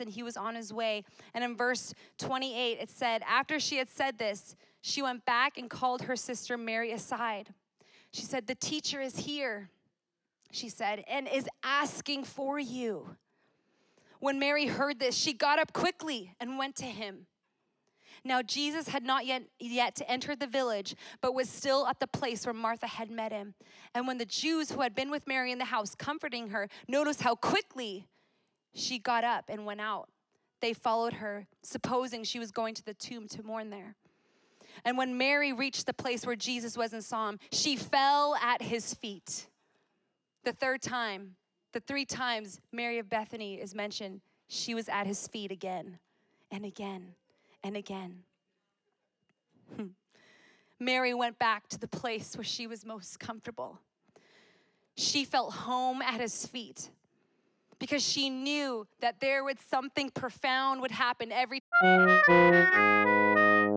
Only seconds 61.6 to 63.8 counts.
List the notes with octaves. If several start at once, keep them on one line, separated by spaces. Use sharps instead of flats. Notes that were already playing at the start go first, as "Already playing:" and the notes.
F5
F#3 F#5
F5
D#5
D5
F3 B4
F#4
F#4
G#2 G#4
B4
D#5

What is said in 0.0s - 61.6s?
and he was on his way. And in verse 28, it said, After she had said this, she went back and called her sister Mary aside. She said, The teacher is here, she said, and is asking for you. When Mary heard this, she got up quickly and went to him. Now Jesus had not yet yet entered the village, but was still at the place where Martha had met him. And when the Jews who had been with Mary in the house comforting her noticed how quickly she got up and went out, they followed her, supposing she was going to the tomb to mourn there. And when Mary reached the place where Jesus was and saw him, she fell at his feet. The third time, the three times Mary of Bethany is mentioned, she was at his feet again and again and again. Hmm. Mary went back to the place where she was most comfortable. She felt home at his feet because she knew that there would something profound would happen every